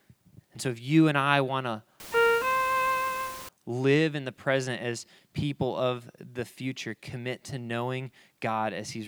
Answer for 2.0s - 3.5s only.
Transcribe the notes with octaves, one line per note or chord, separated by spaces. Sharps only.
A#4
C5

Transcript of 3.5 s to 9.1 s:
live in the present as people of the future, commit to knowing God as he's